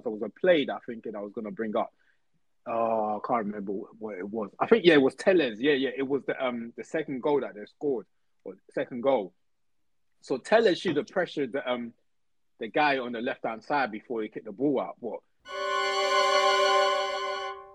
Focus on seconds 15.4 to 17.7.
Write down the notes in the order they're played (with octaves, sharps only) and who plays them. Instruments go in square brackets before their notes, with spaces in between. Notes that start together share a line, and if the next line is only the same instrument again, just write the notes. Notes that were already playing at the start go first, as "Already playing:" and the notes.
[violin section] G4 C#5 D5 C6 C#6 F#6